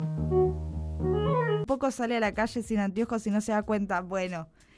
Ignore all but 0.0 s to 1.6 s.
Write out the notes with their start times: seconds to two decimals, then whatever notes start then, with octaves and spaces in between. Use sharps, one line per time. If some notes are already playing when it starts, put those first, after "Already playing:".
Already playing: D#3
0.17 D#2
0.31 F#4
0.44 D#2
0.72 D#2
0.99 D#3 F#4
1.13 G#4
1.27 D#3 C#5
1.34 B4
1.41 A#4
1.48 G#4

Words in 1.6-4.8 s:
poco sale a la calle sin anteojos y no se da cuenta. Bueno,